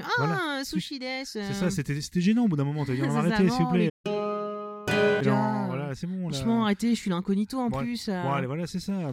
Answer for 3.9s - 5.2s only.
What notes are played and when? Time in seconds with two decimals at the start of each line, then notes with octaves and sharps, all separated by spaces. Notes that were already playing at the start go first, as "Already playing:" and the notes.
4.06 G#3
4.88 D3 G#3 B4 F5 G5